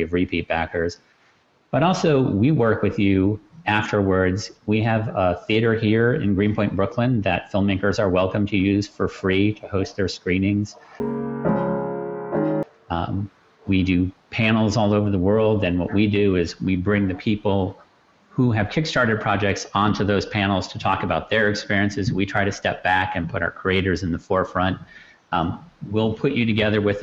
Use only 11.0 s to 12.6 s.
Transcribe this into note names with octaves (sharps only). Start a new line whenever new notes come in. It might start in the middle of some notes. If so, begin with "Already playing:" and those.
Already playing: C#2 C#3 A#3
C#2 C#3 F3 G#3 C#4
D#3 G#3 C#4 F4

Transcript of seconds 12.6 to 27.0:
Um, we do panels all over the world, and what we do is we bring the people who have Kickstarter projects onto those panels to talk about their experiences. We try to step back and put our creators in the forefront. Um, we'll put you together with